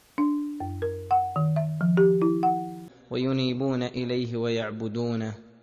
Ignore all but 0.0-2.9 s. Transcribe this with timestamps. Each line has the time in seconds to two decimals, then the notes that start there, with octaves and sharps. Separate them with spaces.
0.18 D4
0.60 F#2
0.82 A#4
1.11 F#5
1.36 D#3
1.56 E5
1.81 F3
1.97 G4
2.22 E4
2.43 F#5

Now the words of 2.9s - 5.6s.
وينيبون إليه ويعبدونه.